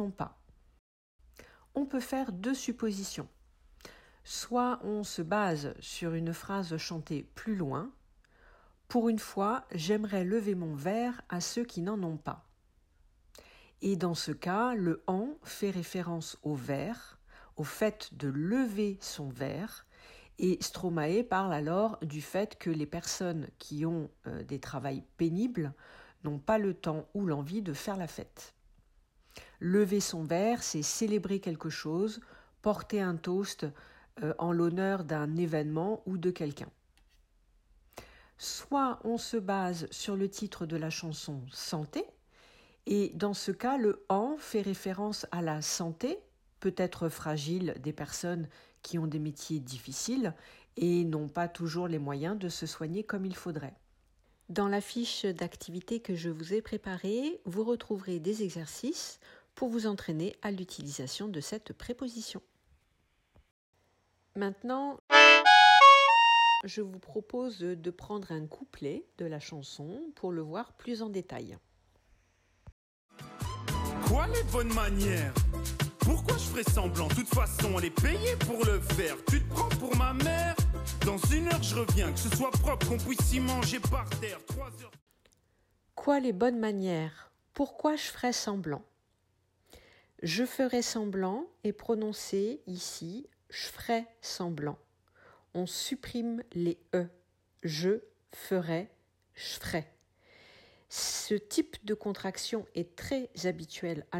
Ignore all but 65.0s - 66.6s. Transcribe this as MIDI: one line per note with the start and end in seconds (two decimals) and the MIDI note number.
65.12 65.37 62
65.12 65.37 64
65.12 65.37 69
65.46 65.80 78
65.46 65.80 80
65.81 66.07 73
65.81 66.07 85
66.08 66.59 82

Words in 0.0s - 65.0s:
ont pas? On peut faire deux suppositions. Soit on se base sur une phrase chantée plus loin. Pour une fois, j'aimerais lever mon verre à ceux qui n'en ont pas. Et dans ce cas, le en fait référence au verre, au fait de lever son verre, et Stromae parle alors du fait que les personnes qui ont euh, des travails pénibles n'ont pas le temps ou l'envie de faire la fête. Lever son verre, c'est célébrer quelque chose, porter un toast euh, en l'honneur d'un événement ou de quelqu'un. Soit on se base sur le titre de la chanson Santé, et dans ce cas, le en fait référence à la santé, peut-être fragile des personnes qui ont des métiers difficiles et n'ont pas toujours les moyens de se soigner comme il faudrait. Dans la fiche d'activité que je vous ai préparée, vous retrouverez des exercices pour vous entraîner à l'utilisation de cette préposition. Maintenant,